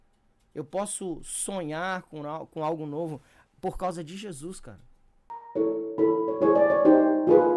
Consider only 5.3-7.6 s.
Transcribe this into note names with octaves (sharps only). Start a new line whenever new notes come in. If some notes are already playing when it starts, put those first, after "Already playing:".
Already playing: A#5
E4 A4 C#5
E4 A4 C#5 B5
C#5
E4 G#4 C5 C#5
D5
C#5
D#4 G4 C5
F4 G#4 B4